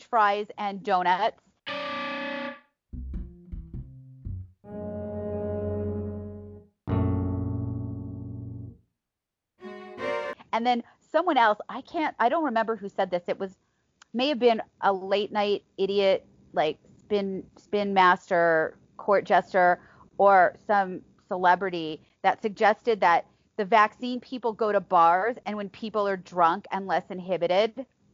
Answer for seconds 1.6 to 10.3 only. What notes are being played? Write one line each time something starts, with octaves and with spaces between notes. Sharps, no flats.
C#4 D5
C2
F3
E3
C3
F#2
F1 F#2 G#3
A#1 F#2 A3
G#3 F#4
C4 F#4 A#4 C5 D5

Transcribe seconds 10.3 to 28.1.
and then someone else. I can't. I don't remember who said this. It was may have been a late night idiot like spin spin master court jester or some celebrity that suggested that the vaccine people go to bars and when people are drunk and less inhibited